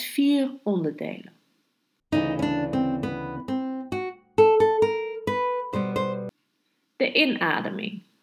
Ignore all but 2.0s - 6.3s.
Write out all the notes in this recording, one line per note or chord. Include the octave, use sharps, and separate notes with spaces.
D2 C#3 E3 D#4
C#4
D4
C4
B3
C4
F#4
A4
A4
A#4
B4
B2 G3 B3 C5
C5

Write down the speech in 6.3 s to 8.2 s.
De inademing